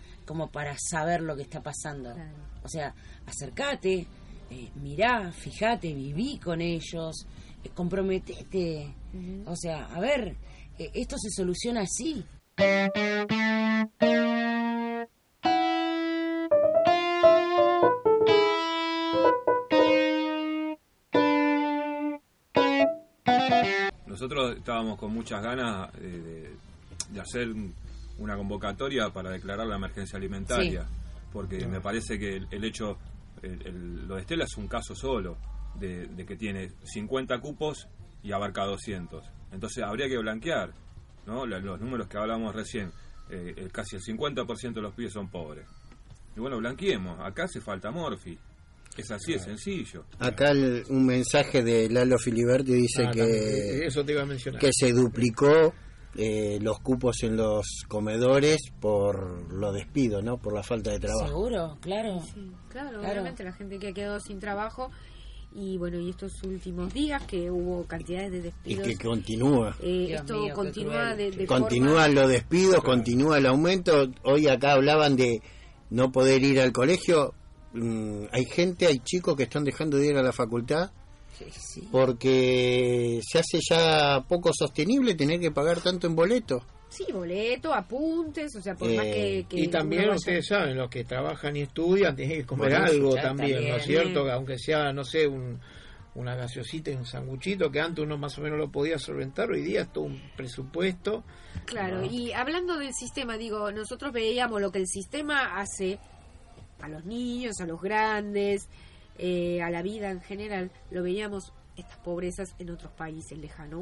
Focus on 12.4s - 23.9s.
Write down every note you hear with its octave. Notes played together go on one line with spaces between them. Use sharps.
G3 D5
G#3
A3
A#3 D#5
E4 F#5
D5
D#5
E5
F4 F5
E5
D5
B4
A4
A4
E4 G#4
C5
B4
B4
D#4 C5
B4
C5
D4 B4
C#4 B4
E5
B3 F#5
C4
B3 F5
G3